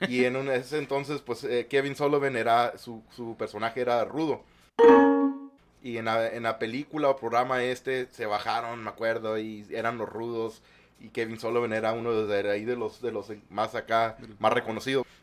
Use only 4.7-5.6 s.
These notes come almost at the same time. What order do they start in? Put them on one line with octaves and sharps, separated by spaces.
A#4 D#4 C#4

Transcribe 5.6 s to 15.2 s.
Y en la, en la película o programa este se bajaron, me acuerdo, y eran los rudos. Y Kevin Sullivan era uno de ahí de los, de los más acá, más reconocidos.